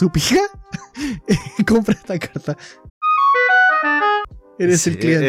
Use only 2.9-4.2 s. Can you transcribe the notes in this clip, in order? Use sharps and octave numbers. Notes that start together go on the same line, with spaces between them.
D#6
C#6
B4
F#5
D#5
D4
G#4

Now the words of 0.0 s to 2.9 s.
su pija, compra esta carta.